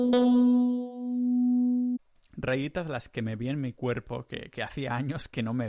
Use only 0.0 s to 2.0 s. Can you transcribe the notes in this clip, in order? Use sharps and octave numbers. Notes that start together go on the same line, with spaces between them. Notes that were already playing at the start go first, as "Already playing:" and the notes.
Already playing: B3
B3